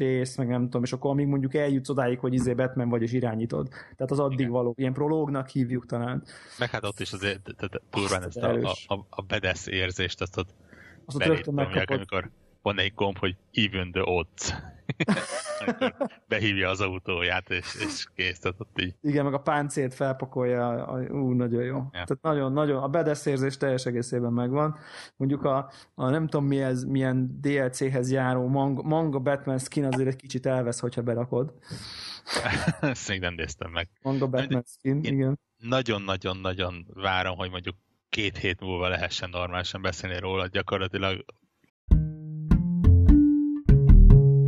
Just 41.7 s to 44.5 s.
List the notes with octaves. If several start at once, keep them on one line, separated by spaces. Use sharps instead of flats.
D#3
F3
F2
D4
C#3
D#1
C#3